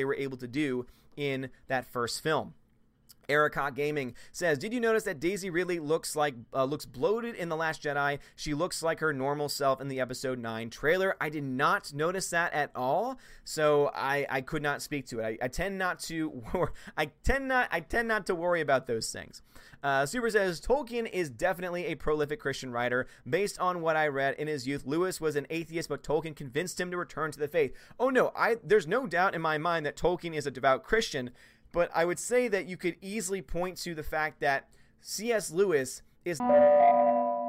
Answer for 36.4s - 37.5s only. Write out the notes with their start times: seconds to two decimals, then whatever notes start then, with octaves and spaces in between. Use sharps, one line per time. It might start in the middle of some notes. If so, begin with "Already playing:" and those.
Already playing: B3
36.49 D5
36.80 F5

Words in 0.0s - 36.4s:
were able to do in that first film. Erica Gaming says, "Did you notice that Daisy really looks like uh, looks bloated in the Last Jedi? She looks like her normal self in the Episode Nine trailer. I did not notice that at all, so I, I could not speak to it. I, I tend not to I tend not I tend not to worry about those things." Uh, Super says Tolkien is definitely a prolific Christian writer. Based on what I read in his youth, Lewis was an atheist, but Tolkien convinced him to return to the faith. Oh no, I there's no doubt in my mind that Tolkien is a devout Christian. But I would say that you could easily point to the fact that C.S. Lewis is